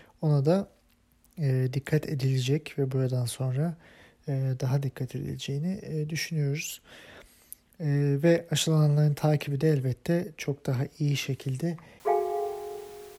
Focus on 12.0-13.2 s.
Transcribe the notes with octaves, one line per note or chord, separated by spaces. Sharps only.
F#4 G#4 A4 F5 G5 G#5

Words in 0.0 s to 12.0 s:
Ona da e, dikkat edilecek ve buradan sonra daha dikkat edileceğini e, düşünüyoruz. E, ve aşılananların takibi de elbette çok daha iyi şekilde